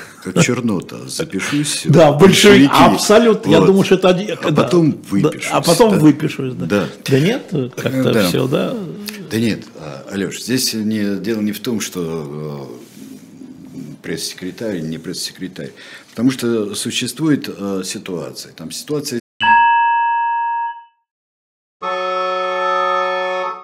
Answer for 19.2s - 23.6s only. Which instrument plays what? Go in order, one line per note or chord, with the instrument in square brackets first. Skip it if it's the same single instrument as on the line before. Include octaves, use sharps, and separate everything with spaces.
[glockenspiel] A#5 G#6 E7 F#7
[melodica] F#3 A4 C#6 D#6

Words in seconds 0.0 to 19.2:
как чернота, запишусь. Да, большой, абсолютно. Я думаю, что это... А потом выпишусь. А потом выпишусь, да. Да нет, как-то все, да. Да нет, а, Алеш, здесь не, дело не в том, что э, пресс-секретарь, не пресс-секретарь. Потому что существует э, ситуация. Там ситуация